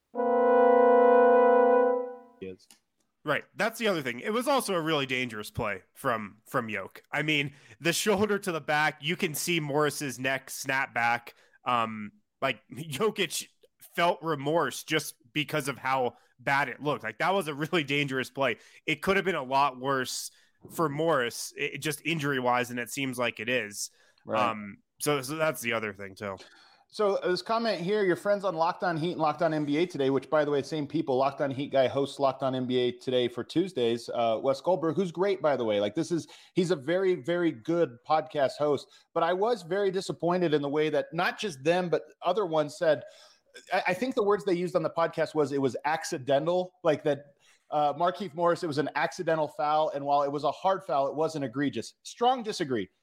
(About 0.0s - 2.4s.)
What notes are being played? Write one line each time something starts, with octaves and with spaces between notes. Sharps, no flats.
A#3 C4 B4